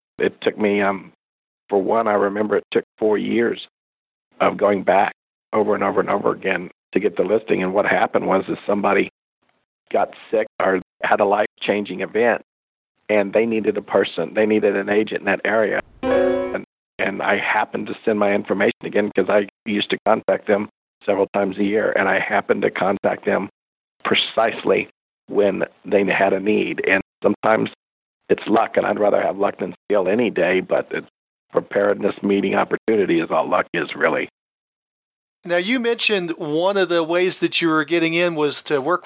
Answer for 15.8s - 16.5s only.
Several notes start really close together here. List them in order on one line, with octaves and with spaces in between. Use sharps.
C4 B4 C#5 F#4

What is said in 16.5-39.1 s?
And, and I happened to send my information again because I used to contact them several times a year and I happened to contact them precisely when they had a need. And sometimes it's luck, and I'd rather have luck than skill any day, but preparedness meeting opportunity is all luck is really. Now, you mentioned one of the ways that you were getting in was to work